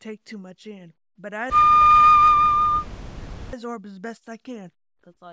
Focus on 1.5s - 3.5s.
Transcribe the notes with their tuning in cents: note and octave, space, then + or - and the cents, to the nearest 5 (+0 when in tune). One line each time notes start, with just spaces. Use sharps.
D#6 -45